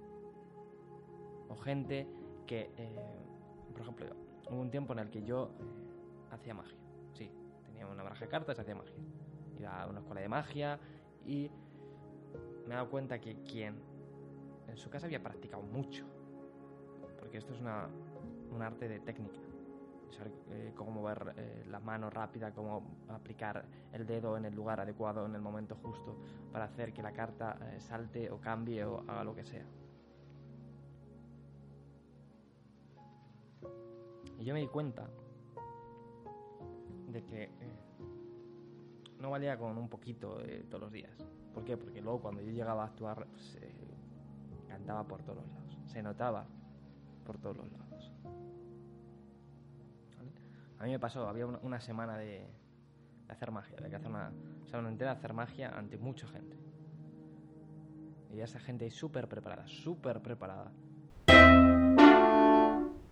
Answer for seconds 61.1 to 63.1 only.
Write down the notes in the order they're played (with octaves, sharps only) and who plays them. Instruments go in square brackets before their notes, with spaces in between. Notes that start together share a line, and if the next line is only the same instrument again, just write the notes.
[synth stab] E2 C4 D#5 [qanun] E5
[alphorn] A3 [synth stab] D4 F4 F#4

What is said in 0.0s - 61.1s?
O gente que, eh, por ejemplo, hubo un tiempo en el que yo eh, hacía magia. Sí, tenía una baraja de cartas y hacía magia. iba a una escuela de magia y me he dado cuenta que quien en su casa había practicado mucho, porque esto es una, un arte de técnica, saber eh, cómo mover eh, la mano rápida, cómo aplicar el dedo en el lugar adecuado, en el momento justo, para hacer que la carta eh, salte o cambie o haga lo que sea. Y yo me di cuenta de que no valía con un poquito todos los días. ¿Por qué? Porque luego cuando yo llegaba a actuar, pues, cantaba por todos los lados, se notaba por todos los lados. A mí me pasó, había una, semana de, hacer magia, de que hacer una semana entera de hacer magia ante mucha gente. Y esa gente súper preparada, súper preparada,